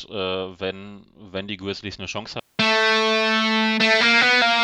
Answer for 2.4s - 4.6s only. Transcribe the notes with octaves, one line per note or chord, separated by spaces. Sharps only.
A3
A3
A#3
B3
A#3